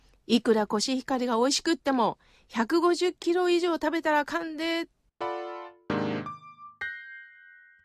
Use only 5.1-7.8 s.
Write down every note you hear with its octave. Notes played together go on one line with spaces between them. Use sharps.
F4 A4 D5 F#5 B5
G#2 C3 D#3 G#3 A#3 D4
D6
F#6 G6 A#6 C7